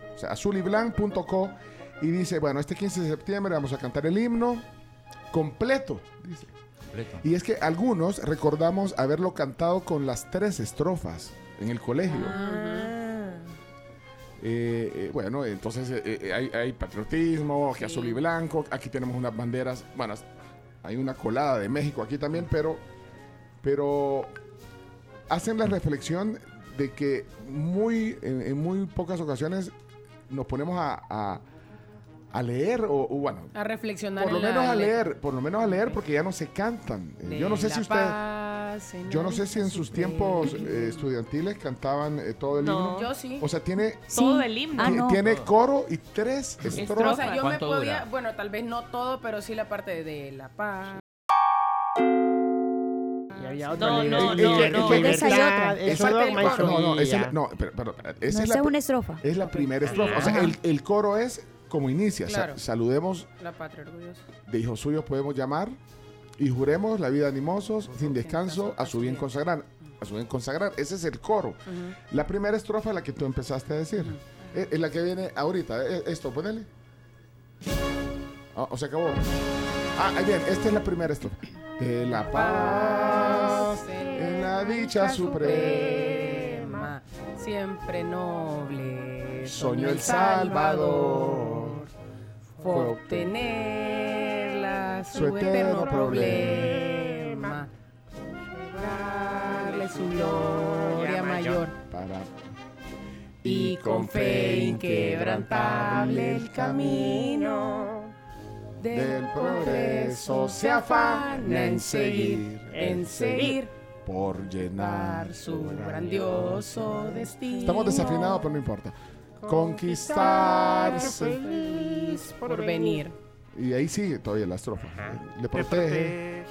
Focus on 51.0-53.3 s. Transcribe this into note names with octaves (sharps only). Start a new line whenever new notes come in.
G5 G#5 A#5 C#6 D6
C4 F#4 A4 F5